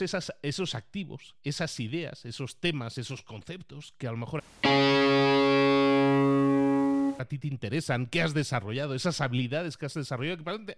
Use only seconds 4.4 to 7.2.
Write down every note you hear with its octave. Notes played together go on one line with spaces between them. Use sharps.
C#4 G#4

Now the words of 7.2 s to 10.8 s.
a ti te interesan, que has desarrollado, esas habilidades que has desarrollado que